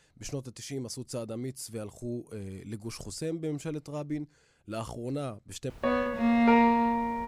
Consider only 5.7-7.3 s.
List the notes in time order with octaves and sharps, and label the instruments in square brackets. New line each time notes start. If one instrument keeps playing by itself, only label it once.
[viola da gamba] B3 [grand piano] C#5
[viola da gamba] A#3
[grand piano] A#4